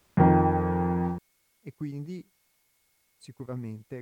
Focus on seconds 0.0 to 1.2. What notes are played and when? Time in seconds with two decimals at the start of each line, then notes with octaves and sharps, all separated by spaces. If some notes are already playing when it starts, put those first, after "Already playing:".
0.17 F2 D#3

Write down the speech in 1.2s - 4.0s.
E quindi sicuramente